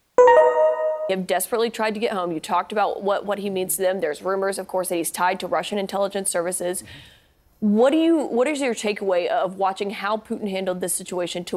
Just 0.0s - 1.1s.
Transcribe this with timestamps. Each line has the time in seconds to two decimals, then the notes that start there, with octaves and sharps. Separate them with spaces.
0.18 B4
0.27 A#5
0.37 D#5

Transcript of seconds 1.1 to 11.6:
have desperately tried to get home. You talked about what, what he means to them. There's rumors, of course, that he's tied to Russian intelligence services. What do you what is your takeaway of watching how Putin handled this situation to